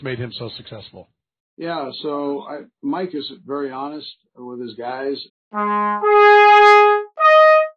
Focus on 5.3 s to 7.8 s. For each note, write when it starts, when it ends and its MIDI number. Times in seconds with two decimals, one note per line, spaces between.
5.55 5.95 56
6.03 7.01 68
7.20 7.63 75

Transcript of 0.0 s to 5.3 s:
made him so successful? Yeah, so I, Mike is very honest with his guys,